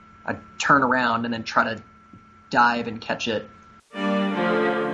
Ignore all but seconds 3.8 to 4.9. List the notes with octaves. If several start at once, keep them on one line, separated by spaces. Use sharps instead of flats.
G3 A#3 D4 D5
D3 F3 A3 C#4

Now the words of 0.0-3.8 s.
I'd turn around and then try to dive and catch it